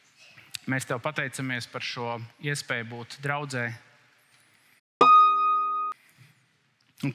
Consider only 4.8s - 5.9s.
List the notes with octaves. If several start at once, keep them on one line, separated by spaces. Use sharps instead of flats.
D#6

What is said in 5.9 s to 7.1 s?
Un,